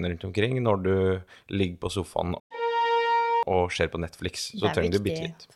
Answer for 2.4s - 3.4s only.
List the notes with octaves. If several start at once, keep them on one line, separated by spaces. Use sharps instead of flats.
A#4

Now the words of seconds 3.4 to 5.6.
og ser på Netflix. Så det er trenger du bitte viktig